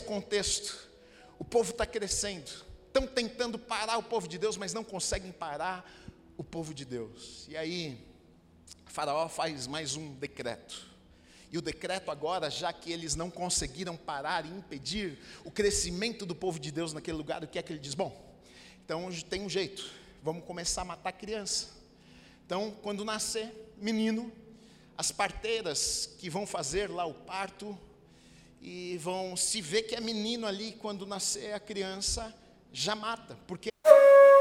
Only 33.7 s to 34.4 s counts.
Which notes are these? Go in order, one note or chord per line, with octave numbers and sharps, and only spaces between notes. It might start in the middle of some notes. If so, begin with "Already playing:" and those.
D#5
C#5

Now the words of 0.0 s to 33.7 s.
contexto. O povo está crescendo. Estão tentando parar o povo de Deus, mas não conseguem parar o povo de Deus. E aí, Faraó faz mais um decreto. E o decreto agora, já que eles não conseguiram parar e impedir o crescimento do povo de Deus naquele lugar, o que é que ele diz? Bom, então tem um jeito, vamos começar a matar criança. Então, quando nascer menino, as parteiras que vão fazer lá o parto e vão se ver que é menino ali, quando nascer a criança, já mata, porque